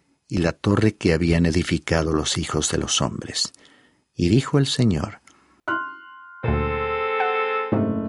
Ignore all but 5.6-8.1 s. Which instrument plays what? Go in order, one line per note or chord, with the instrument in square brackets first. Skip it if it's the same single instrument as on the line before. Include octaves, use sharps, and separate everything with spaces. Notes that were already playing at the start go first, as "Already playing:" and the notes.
[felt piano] C6 F6 F#6
[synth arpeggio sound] D2 A#2 [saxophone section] G#3 C4 A4
[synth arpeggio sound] F#5
[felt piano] F#1 A3 [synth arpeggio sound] G#2 C3